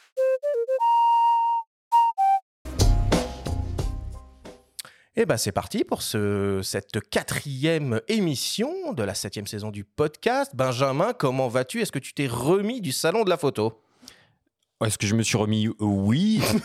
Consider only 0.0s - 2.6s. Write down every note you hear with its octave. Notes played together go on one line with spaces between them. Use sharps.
C5
D5
A#4
C5
A#5
A#5
G5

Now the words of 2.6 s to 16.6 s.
Et ben c'est parti pour ce, cette quatrième émission de la septième saison du podcast. Benjamin, comment vas-tu? Est-ce que tu t'es remis du salon de la photo? Est-ce que je me suis remis Oui?